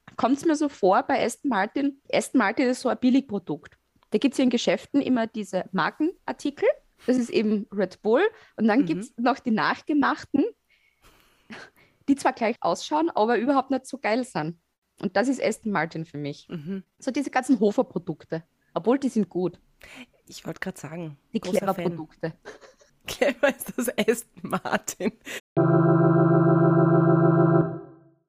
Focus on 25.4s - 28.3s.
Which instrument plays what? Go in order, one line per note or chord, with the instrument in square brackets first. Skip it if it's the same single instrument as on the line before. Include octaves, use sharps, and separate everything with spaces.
[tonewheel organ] C#3 E3 E4 F4 G4